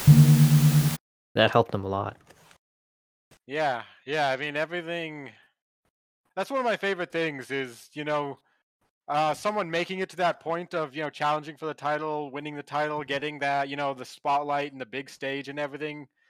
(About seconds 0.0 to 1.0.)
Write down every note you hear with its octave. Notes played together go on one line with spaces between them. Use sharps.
D3 D#3 G#3 A#3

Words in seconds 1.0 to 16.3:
that helped him a lot. Yeah, yeah. I mean, everything. That's one of my favorite things. Is you know, uh, someone making it to that point of you know challenging for the title, winning the title, getting that you know the spotlight and the big stage and everything.